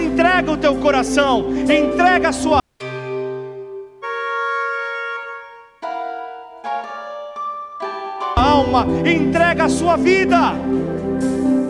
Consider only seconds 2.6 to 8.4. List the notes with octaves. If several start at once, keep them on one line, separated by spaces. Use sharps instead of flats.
C3 A3 G4 D#5
A#4 C#5 C#6
E4 A#4 F5 F#5
A#4 C#5 F5 G#5
D5
D6
E4 G4 A5
F#4 D5 C6 D6